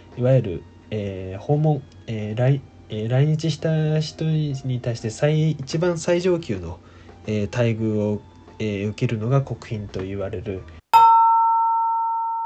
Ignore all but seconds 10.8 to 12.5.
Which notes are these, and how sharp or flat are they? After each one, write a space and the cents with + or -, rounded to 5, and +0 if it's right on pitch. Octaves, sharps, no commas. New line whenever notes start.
A#5 -35 E6 +15